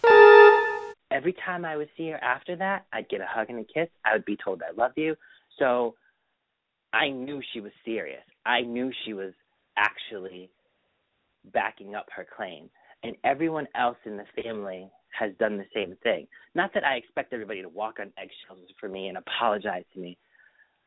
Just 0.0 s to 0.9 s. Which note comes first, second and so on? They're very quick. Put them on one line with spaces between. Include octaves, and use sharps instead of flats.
A#4 A5 G#4